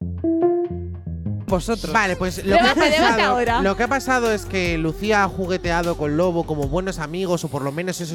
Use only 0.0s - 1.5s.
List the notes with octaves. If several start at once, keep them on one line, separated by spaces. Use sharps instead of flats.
F2
E4
F4
F2
E2
G#2